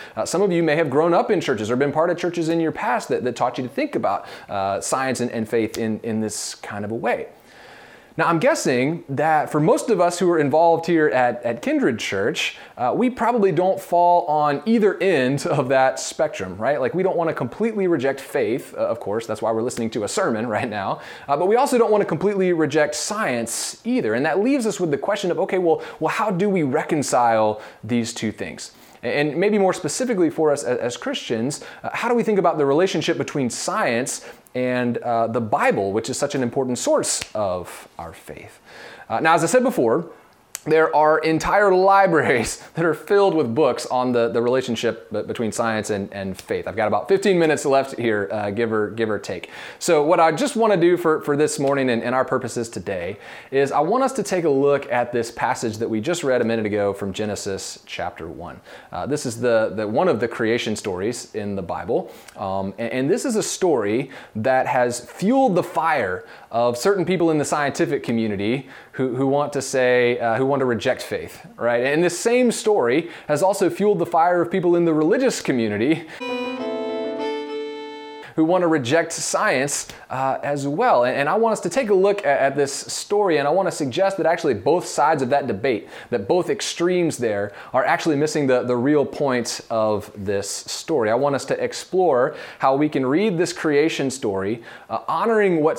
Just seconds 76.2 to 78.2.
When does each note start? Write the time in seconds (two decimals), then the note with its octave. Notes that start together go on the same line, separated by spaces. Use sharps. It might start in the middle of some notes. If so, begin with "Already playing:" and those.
Already playing: C4 B4
76.29 B3
76.44 C4
76.59 E4 A4
76.89 E4
77.04 D4
77.18 D4 A4
77.48 A4